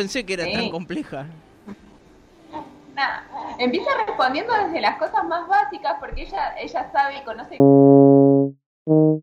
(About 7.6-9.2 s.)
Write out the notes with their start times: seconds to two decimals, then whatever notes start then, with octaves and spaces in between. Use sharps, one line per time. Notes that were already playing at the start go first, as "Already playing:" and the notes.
Already playing: C#3
8.88 D#3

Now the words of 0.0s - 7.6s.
pensé que era Sí. tan compleja. Nada, empieza respondiendo desde las cosas más básicas porque ella ella sabe y conoce